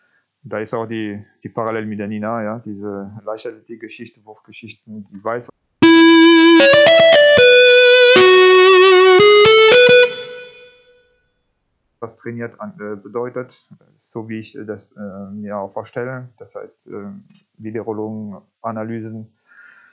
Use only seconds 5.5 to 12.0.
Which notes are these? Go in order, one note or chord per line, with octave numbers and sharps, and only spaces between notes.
E4
C#5
D5
E5
E5
D5
B4
F#4
G#4
A4
B4
B4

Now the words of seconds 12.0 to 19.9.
was trainiert äh, bedeutet, so wie ich das äh, mir auch vorstelle. Das heißt, äh, Wiederholungen, Analysen.